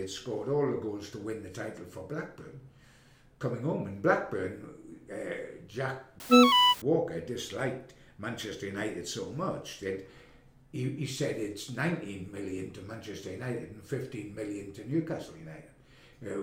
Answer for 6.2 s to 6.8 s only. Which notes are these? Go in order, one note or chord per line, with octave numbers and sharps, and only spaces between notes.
B3 E6
C#6
B5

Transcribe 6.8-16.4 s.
Walker disliked Manchester United so much that he, he said it's 19 million to Manchester United and 15 million to Newcastle United, uh,